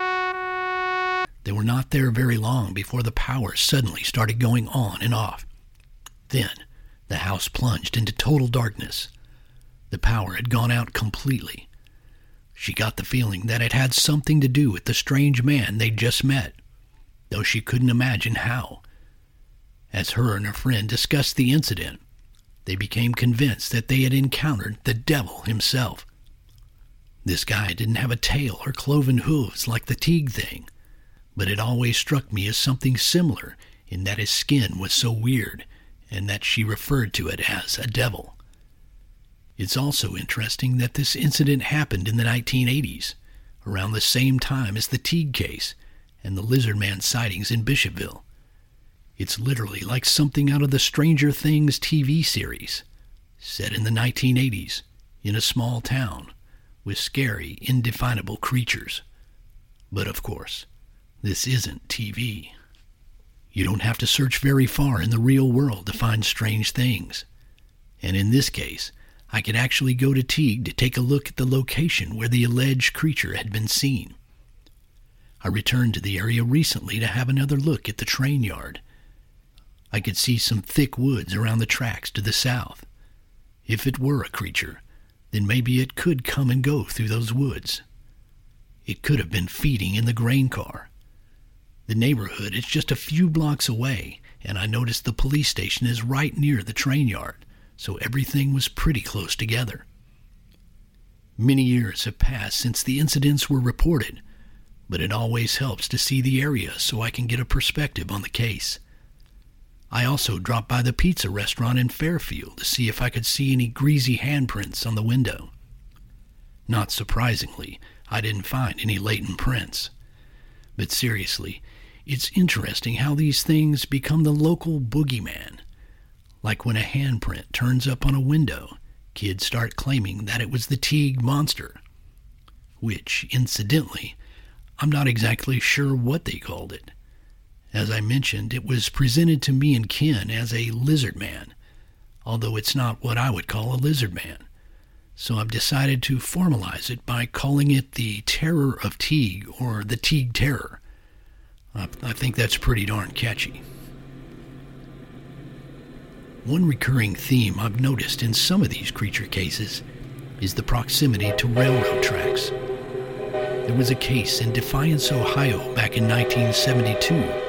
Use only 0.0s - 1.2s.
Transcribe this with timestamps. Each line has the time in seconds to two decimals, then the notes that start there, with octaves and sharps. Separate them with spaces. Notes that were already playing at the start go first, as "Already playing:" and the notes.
Already playing: F#4
0.34 F#4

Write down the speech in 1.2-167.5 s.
they were not there very long before the power suddenly started going on and off. Then, the house plunged into total darkness. The power had gone out completely. She got the feeling that it had something to do with the strange man they'd just met, though she couldn't imagine how. As her and her friend discussed the incident, they became convinced that they had encountered the devil himself. This guy didn't have a tail or cloven hooves like the Teague thing, but it always struck me as something similar in that his skin was so weird and that she referred to it as a devil. It's also interesting that this incident happened in the 1980s, around the same time as the Teague case and the Lizard Man sightings in Bishopville. It's literally like something out of the Stranger Things TV series, set in the 1980s in a small town with scary, indefinable creatures. But of course, this isn't TV. You don't have to search very far in the real world to find strange things. And in this case, I could actually go to Teague to take a look at the location where the alleged creature had been seen. I returned to the area recently to have another look at the train yard. I could see some thick woods around the tracks to the south. If it were a creature, then maybe it could come and go through those woods. It could have been feeding in the grain car. The neighborhood is just a few blocks away, and I noticed the police station is right near the train yard, so everything was pretty close together. Many years have passed since the incidents were reported, but it always helps to see the area so I can get a perspective on the case. I also dropped by the pizza restaurant in Fairfield to see if I could see any greasy handprints on the window. Not surprisingly, I didn't find any latent prints. But seriously, it's interesting how these things become the local boogeyman. Like when a handprint turns up on a window, kids start claiming that it was the Teague monster. Which, incidentally, I'm not exactly sure what they called it. As I mentioned, it was presented to me and Ken as a lizard man, although it's not what I would call a lizard man. So I've decided to formalize it by calling it the Terror of Teague or the Teague Terror. I, I think that's pretty darn catchy. One recurring theme I've noticed in some of these creature cases is the proximity to railroad tracks. There was a case in Defiance, Ohio back in 1972